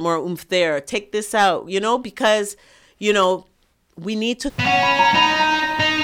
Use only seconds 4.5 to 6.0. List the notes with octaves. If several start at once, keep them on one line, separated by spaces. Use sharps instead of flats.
B3
C#4 F#5
B5
A#5
D#4 B5
A#5
D#4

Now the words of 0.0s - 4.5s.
more oomph there. Take this out. You know, because you know we need to